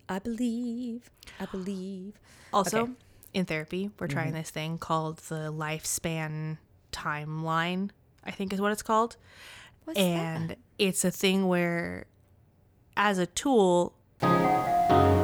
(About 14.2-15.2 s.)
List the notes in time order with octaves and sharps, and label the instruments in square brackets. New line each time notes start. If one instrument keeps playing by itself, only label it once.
[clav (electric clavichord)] C#3 F3 G#3 D#4 G#4 [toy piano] G#5
[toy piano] F#5
F5
[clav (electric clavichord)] F#2 C#3 G#3 D#4 F#4